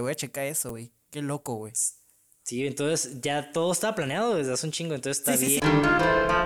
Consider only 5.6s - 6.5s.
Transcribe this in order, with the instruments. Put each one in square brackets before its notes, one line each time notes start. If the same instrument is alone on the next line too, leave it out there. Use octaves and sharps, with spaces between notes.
[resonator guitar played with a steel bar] D3 D#3 G3
[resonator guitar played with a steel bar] G#3 [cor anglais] F4
[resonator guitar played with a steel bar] E3 A3 [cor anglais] C5
[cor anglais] F3 [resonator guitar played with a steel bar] A3